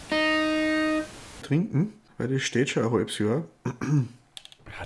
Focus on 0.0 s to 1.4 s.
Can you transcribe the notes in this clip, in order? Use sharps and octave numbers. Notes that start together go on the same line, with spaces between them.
D#4